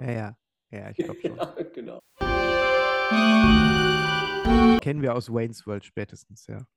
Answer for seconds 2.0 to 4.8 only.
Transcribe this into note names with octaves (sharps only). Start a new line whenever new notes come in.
F4 G4 C5 D5
E6
A3 C#6 D#6 F#6
D#3 F#4 F#6
B5
A#3 F#4 A4 G5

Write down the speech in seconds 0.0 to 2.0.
Ja, ja. Ja, ich glaube schon. ja, genau.